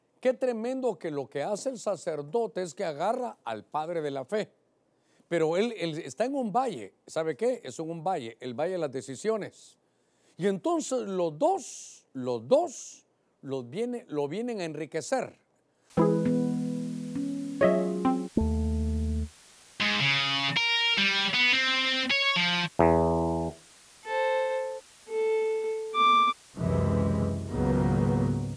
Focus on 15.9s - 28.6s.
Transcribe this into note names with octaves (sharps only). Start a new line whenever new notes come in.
E3 G#3 C4 E4 G#4 B4
B3
C#4
F#3 F4 G#4 C#5 D#5 E5
C4
D#2 A3
G#2
C#3
A#4
G3
B3
C4
C#5
F3
E2
A4 C5
A4
D6
C#2 F#2 C3 E3 G#3
C#2 G#2 D#3 F#3 A#3 B3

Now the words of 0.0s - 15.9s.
qué tremendo que lo que hace el sacerdote es que agarra al padre de la fe. Pero él, está en un valle, ¿sabe qué? Es un valle, el valle de las decisiones. Y entonces los dos, los dos, los viene, lo vienen a enriquecer